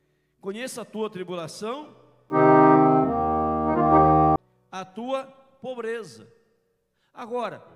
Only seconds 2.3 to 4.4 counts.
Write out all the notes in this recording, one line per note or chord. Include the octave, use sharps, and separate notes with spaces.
C3 D#3 C4 D#4 G4
D#2 D#3 A#3
D#4
D#2 D#3 A#3 F4
D#4 G4